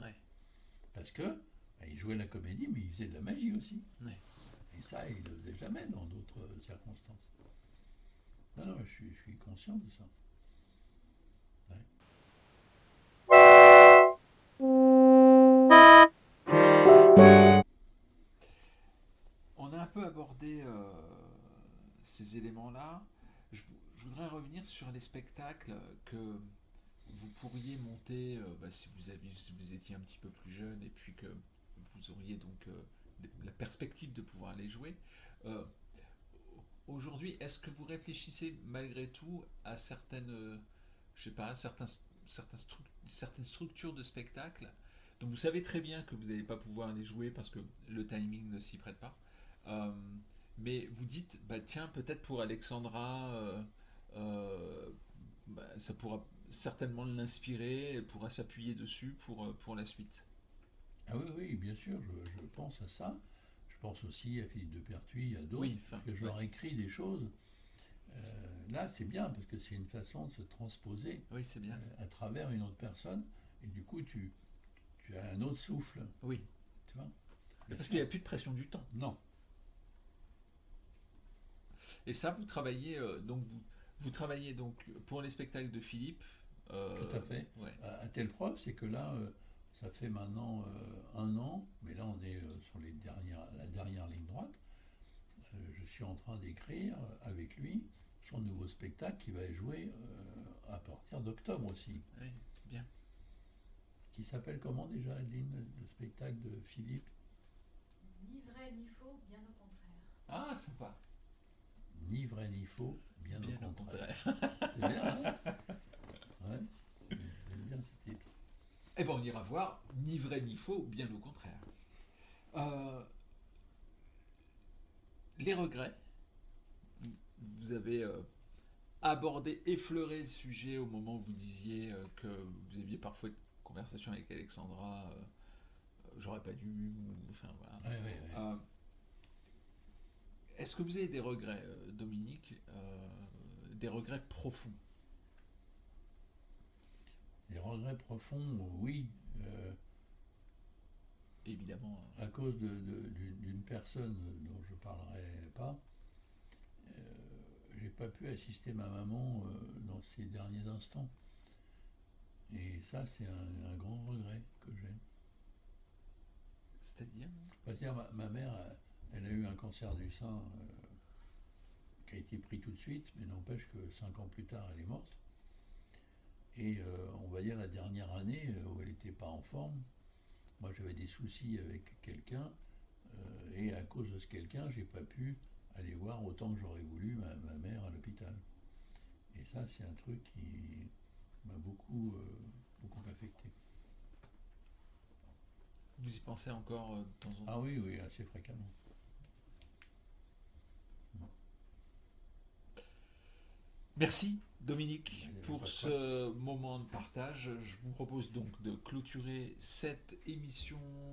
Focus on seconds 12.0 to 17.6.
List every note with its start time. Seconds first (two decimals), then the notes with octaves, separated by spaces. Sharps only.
13.30 F#4 B4 D5 E5 G5 C6
14.62 C4
15.70 E4 D#5
16.49 D#3 F3 G3
16.85 F#4 G4 E5
17.17 G2 G3 G#3 A4 C#5 F#5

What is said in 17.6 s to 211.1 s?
On a un peu abordé euh, ces éléments-là. Je, vou- je voudrais revenir sur les spectacles que vous pourriez monter euh, bah, si, vous aviez, si vous étiez un petit peu plus jeune et puis que vous auriez donc euh, la perspective de pouvoir les jouer. Euh, Aujourd'hui, est-ce que vous réfléchissez malgré tout à certaines, euh, je sais pas, certains, certains certaines structures de spectacle? Donc vous savez très bien que vous n'allez pas pouvoir les jouer parce que le timing ne s'y prête pas. Euh, mais vous dites, bah tiens, peut-être pour Alexandra, euh, bah, ça pourra certainement l'inspirer, elle pourra s'appuyer dessus pour, pour la suite. Ah oui, oui, bien sûr, je, je pense à ça. Je pense aussi à Philippe de Pertuis, à d'autres, Oui, que je leur écris des choses. Euh, là, c'est bien, parce que c'est une façon de se transposer Oui, c'est bien. euh, à travers une autre personne, et du coup, tu, tu as un autre souffle, Oui, tu vois? parce qu'il n'y a plus de pression du temps. Non, Et ça, vous travaillez, euh, donc vous, Vous travaillez donc pour les spectacles de Philippe. euh, Tout à fait. Ouais. À, telle preuve, c'est que là, ça fait maintenant euh, un an, mais là on est sur les dernières, la dernière ligne droite. je suis en train d'écrire avec lui son nouveau spectacle qui va jouer à partir d'octobre aussi. Oui, bien. Qui s'appelle comment déjà, Adeline, le spectacle de Philippe? Ni vrai ni faux, bien au contraire. Ah, sympa. Ni vrai ni faux, bien, bien au contraire. C'est bien, hein? Ouais, j'aime bien ce titre. Eh bien, on ira voir Ni vrai ni faux, bien au contraire. Euh, les regrets. Vous avez euh, abordé, effleuré le sujet au moment où vous disiez euh, que vous aviez parfois une conversation avec Alexandra. J'aurais pas dû. Enfin, voilà. Ouais, ouais, ouais. Est-ce que vous avez des regrets, Dominique, des regrets profonds? Des regrets profonds, oui. Euh, Évidemment. À cause d'une personne dont je ne parlerai pas, j'ai pas pu assister ma maman dans ces derniers instants. Et ça, c'est un, grand regret que j'ai. C'est-à-dire? C'est-à-dire, ma, ma, mère elle a eu un cancer du sein euh, qui a été pris tout de suite, mais n'empêche que cinq ans plus tard, elle est morte. Et euh, on va dire la dernière année euh, où elle n'était pas en forme, moi j'avais des soucis avec quelqu'un, et à cause de ce quelqu'un, j'ai pas pu aller voir autant que j'aurais voulu ma, mère à l'hôpital. Et ça, c'est un truc qui m'a beaucoup, beaucoup affecté. Vous y pensez encore de temps en temps? Ah oui, oui, assez fréquemment. Merci Dominique pour ce moment de partage. Je vous propose donc de clôturer cette émission